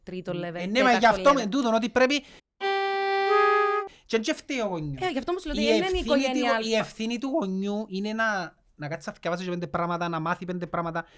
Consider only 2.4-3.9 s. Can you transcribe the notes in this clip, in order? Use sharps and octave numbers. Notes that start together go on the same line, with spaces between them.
G4
G#4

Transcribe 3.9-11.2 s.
και δεν φταίει ο γονιός. Ε, γι' αυτό όμως λέω ότι Η δεν είναι η ευθύνη οικογένεια του- Η Α. ευθύνη του γονιού είναι να, να κάτσεις να διαβάσει πέντε πράγματα, να μάθεις πέντε πράγματα,